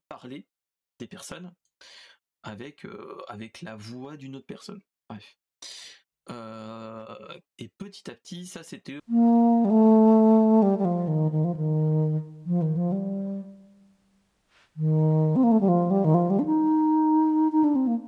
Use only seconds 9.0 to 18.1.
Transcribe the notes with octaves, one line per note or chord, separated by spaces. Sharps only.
A#3
G3
A3
G3
G3
F3
D#3
D#3
F3
D#3
F3
D#3
F3
G3
D#3
C4
A#3
A3
G3
F3
G3
D#3
F3
G3
D4
D#4
D#4
D4
C4
A#3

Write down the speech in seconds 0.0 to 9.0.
parler des personnes avec avec la voix d'une autre personne. Bref. et petit à petit, ça c'était